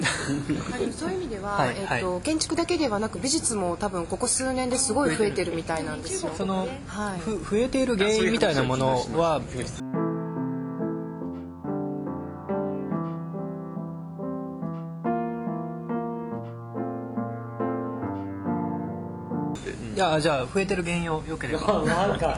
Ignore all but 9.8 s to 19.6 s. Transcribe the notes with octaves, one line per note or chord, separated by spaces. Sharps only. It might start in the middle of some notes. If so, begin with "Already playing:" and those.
Already playing: C3
E3 A3 E4
C3
E3 A3 E4
F2
D3 G3
F2
D3 G3
E3
G3 C4
E3
G3 C4
E3
A#3 F4
E3
A#3 F4
A#2
A3 C4 F4
A#2
A3 C4 F4
G2
D3 F3 A#3
G2
D3 F3 A#3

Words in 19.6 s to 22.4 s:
いやじゃあ増えてる原因をよければ。